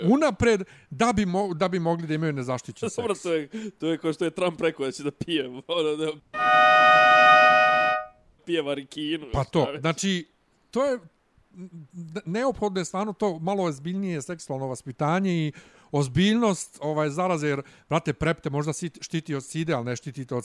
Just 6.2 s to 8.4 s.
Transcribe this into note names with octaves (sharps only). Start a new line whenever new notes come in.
D#5 F#5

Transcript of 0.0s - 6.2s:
unapred, da bi, mo, da bi mogli da imaju nezaštićen Dobro, seks. to je, to je kao što je Trump rekao da će da pije, ono, da